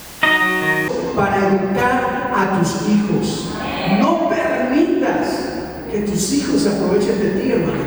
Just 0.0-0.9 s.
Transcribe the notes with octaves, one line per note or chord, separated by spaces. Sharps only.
F#3 D#4 D#5
F#3
D#3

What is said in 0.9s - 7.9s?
para educar a tus hijos. No permitas que tus hijos se aprovechen de ti, hermano.